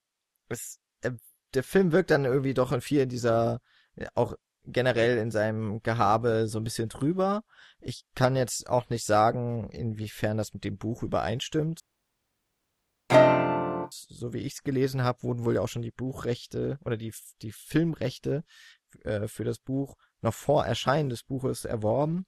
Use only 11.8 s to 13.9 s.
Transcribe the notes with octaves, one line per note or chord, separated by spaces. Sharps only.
F#2 C3 F3 A3 D4 D#5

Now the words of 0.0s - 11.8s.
es, äh, der Film wirkt dann irgendwie doch in viel dieser, auch generell in seinem Gehabe so ein bisschen drüber. Ich kann jetzt auch nicht sagen, inwiefern das mit dem Buch übereinstimmt.